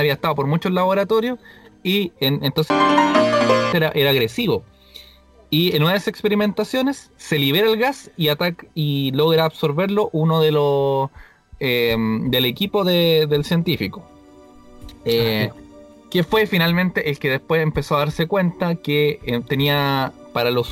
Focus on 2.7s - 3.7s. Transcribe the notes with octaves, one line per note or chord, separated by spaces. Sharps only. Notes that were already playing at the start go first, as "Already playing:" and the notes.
Already playing: D#2 G3 D4 D5 G5 C6
C6
D4
A#5
A#2 D#5
D5
A#2
C5